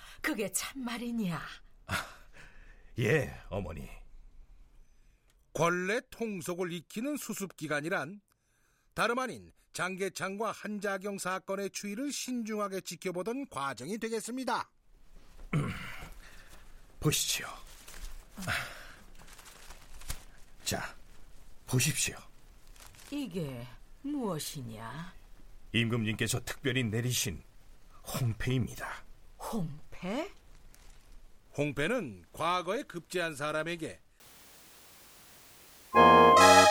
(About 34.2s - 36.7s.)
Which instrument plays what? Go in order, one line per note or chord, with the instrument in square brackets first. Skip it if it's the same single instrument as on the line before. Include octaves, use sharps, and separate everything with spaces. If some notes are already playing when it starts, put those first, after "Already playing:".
[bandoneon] E2 A#3 G#5 [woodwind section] D#3 F3 C6
[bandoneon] F#2 E5 [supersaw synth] D#5 G#5